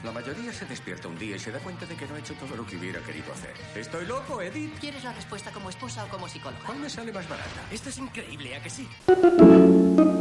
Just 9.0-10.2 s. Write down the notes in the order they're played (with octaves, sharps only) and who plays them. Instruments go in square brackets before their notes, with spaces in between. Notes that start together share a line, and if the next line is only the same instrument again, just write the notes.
[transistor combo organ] F#4
F4
[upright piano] F#3 A3 C#4 F4 [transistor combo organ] E4
[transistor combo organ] D#4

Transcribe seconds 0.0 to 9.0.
La mayoría se despierta un día y se da cuenta de que no ha hecho todo lo que hubiera querido hacer. ¿Estoy loco, Edith? ¿Quieres la respuesta como esposa o como psicóloga? ¿Cuál me sale más barata? Esto es increíble, ¿a que sí?